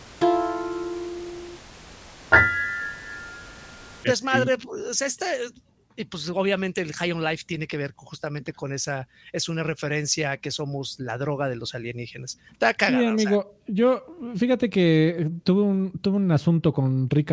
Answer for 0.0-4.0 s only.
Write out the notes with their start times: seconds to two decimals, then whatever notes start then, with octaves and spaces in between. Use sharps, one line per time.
0.21 E4 F4 A4
2.32 F6 G#6 A6 B6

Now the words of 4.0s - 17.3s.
desmadre. Pues, y pues obviamente el High on Life tiene que ver justamente con esa, es una referencia a que somos la droga de los alienígenas. Está cagado. amigo, yo fíjate que tuve un, tuve un asunto con Rick